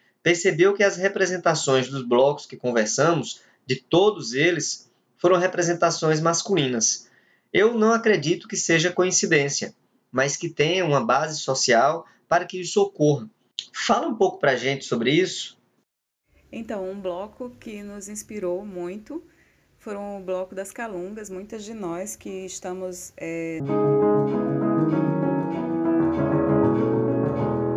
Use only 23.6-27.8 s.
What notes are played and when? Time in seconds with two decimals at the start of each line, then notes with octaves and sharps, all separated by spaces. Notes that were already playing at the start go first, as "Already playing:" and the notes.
Already playing: C#3
23.68 G#3 D#4 G#4
23.84 C#3
23.99 G#3 D#4 G#4
24.14 C#3
24.30 G#3 B3 E4 G#4
24.46 C#3
24.61 G#3 B3 E4 G#4
24.77 D#3
24.92 F#3 C#4
25.08 D#3
25.23 F#3 C#4
25.39 E3
25.55 B3 E4
25.70 E3
25.84 B3 E4
26.00 E2
26.16 C#3 G#3 C#4 E4
26.32 E2
26.47 C#3 G#3 C#4 E4
26.63 B2
26.78 A3 C#4
26.93 B2
27.08 A3 C#4
27.23 E2
27.39 B2 G#3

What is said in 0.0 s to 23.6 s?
percebeu que as representações dos blocos que conversamos, de todos eles, foram representações masculinas. Eu não acredito que seja coincidência, mas que tenha uma base social para que isso ocorra. Fala um pouco para a gente sobre isso. Então, um bloco que nos inspirou muito foram o bloco das Calungas. Muitas de nós que estamos é,